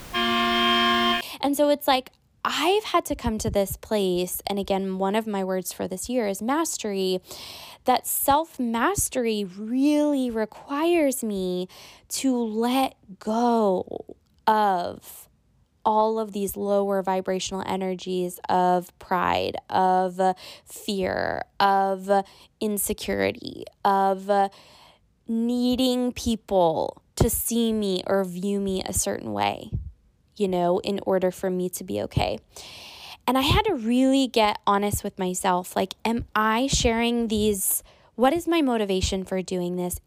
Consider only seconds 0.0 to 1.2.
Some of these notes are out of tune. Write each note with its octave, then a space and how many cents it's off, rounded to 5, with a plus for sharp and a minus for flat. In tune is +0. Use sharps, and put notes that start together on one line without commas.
A#3 +0 F4 +35 C6 +30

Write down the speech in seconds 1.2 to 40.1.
And so it's like, I've had to come to this place, and again, one of my words for this year is mastery. That self mastery really requires me to let go of all of these lower vibrational energies of pride, of fear, of insecurity, of needing people to see me or view me a certain way, you know, in order for me to be okay. And I had to really get honest with myself. Like, am I sharing these? What is my motivation for doing this?